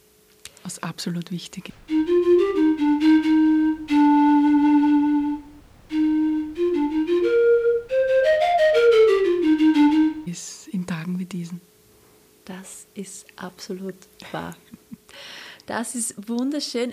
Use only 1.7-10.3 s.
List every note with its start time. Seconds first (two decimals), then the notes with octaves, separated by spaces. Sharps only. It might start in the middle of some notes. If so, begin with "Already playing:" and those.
1.89 D#4
2.06 F4
2.22 F4
2.39 G4
2.56 D#4
2.78 D4
3.00 D#4
3.23 D#4
3.89 D4
5.91 D#4
6.57 F4
6.74 D4
6.90 D#4
7.07 F4
7.23 A#4
7.90 C5
8.08 C5
8.24 D#5
8.41 F5
8.58 D#5
8.74 A#4
8.92 A4
9.08 G4
9.24 F4
9.42 D#4
9.58 D#4
9.74 D4
9.91 D#4